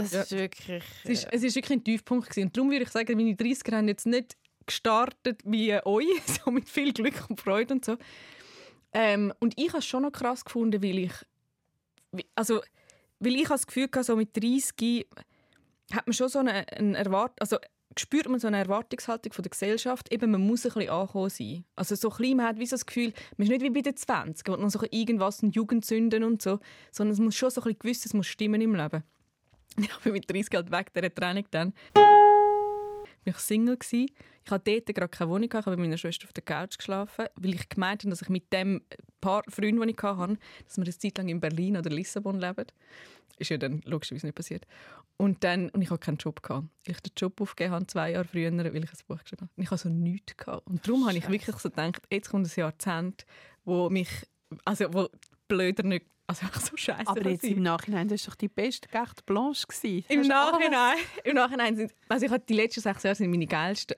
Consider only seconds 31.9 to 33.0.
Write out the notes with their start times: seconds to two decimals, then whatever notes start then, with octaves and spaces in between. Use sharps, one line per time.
31.96 G#4